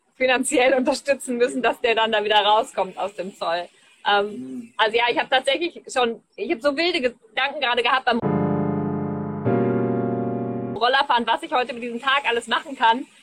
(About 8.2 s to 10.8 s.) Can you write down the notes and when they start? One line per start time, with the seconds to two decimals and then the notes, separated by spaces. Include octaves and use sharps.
8.22 G2 D3 F3 G#3
9.45 B2 G3 A#3 C#4 F4